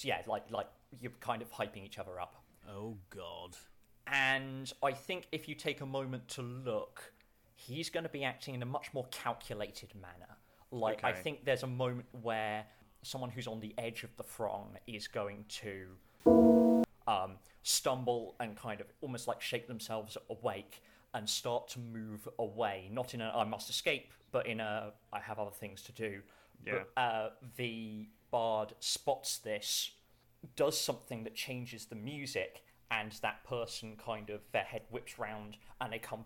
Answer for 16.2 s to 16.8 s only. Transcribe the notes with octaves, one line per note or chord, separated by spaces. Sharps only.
A#3 E4 B4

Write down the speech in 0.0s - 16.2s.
yeah, like like you're kind of hyping each other up. Oh God. And I think if you take a moment to look, he's going to be acting in a much more calculated manner. Like, I think there's a moment where someone who's on the edge of the throng is going to